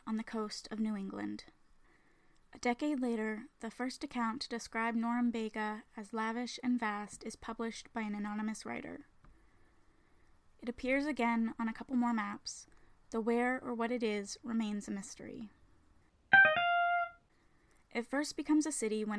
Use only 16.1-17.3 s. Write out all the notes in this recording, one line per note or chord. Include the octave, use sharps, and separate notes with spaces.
G5
D#5
F5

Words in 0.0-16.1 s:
on the coast of New England. A decade later, the first account to describe Norumbega as lavish and vast is published by an anonymous writer. It appears again on a couple more maps, though where or what it is remains a mystery.